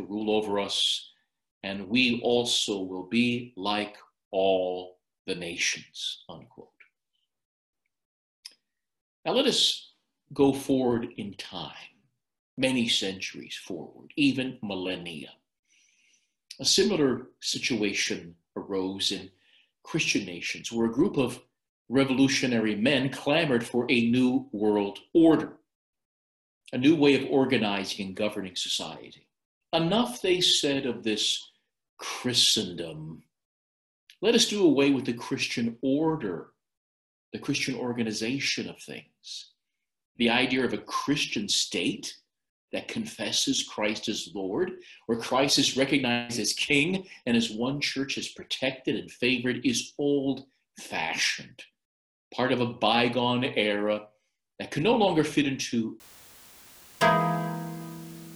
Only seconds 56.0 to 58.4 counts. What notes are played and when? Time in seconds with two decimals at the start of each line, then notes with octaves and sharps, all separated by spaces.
57.01 E3 G#3 A#3 D#4 E4 G#4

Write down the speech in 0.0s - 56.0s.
rule over us, and we also will be like all the nations. Unquote. Now let us go forward in time, many centuries forward, even millennia. A similar situation arose in Christian nations where a group of revolutionary men clamored for a new world order, a new way of organizing and governing society. Enough, they said, of this Christendom. Let us do away with the Christian order, the Christian organization of things. The idea of a Christian state that confesses Christ as Lord, where Christ is recognized as King and as one church is protected and favored, is old fashioned, part of a bygone era that can no longer fit into